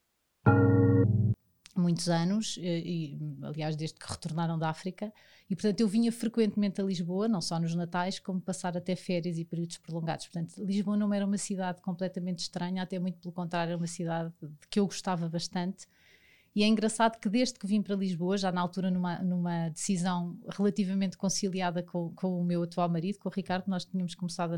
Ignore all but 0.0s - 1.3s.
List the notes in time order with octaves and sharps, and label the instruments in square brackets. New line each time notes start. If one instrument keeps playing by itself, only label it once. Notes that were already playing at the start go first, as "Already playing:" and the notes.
[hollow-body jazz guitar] B1 G#2 G#5 [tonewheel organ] C#4 A#4